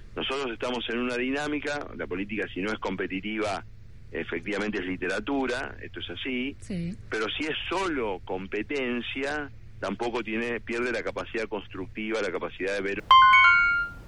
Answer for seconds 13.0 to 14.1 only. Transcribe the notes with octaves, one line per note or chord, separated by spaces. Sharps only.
C6
F#6
C#7
F6